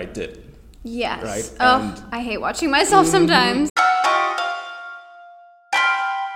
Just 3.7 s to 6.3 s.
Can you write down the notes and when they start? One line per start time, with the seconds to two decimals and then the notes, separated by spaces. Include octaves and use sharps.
3.77 F#5 C#6 E6 F6
4.04 F4 G4 D#5 C#6
4.38 F5
5.73 G5 B5 C6 F6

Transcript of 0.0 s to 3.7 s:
did. Yes. Right, Oh, and- I hate watching myself sometimes.